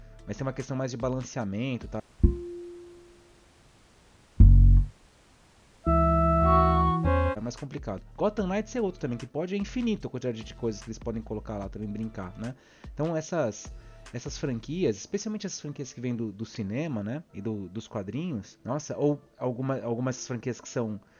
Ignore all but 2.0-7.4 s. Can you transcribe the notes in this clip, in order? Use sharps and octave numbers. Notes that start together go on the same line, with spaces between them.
F4
F#1
C#2 E3 E5
D2 F#4 C#6
E2 C#4 C5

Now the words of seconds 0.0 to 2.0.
Mas tem uma questão mais de balanceamento, tá?